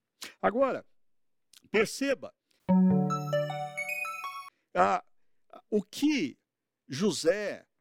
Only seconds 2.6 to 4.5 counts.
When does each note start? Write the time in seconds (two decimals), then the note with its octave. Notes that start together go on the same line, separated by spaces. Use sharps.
2.69 F#3
2.90 D3
3.10 E6
3.33 D5
3.50 F#5
3.77 C#7
3.89 D#7
4.05 E6
4.24 C#6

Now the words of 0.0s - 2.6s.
Agora, perceba,